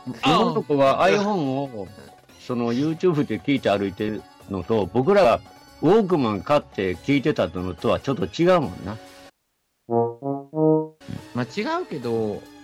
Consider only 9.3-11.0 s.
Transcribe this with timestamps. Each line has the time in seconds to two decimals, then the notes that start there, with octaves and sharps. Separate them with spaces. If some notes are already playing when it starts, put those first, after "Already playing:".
9.91 A#2
10.22 C#3
10.54 D#3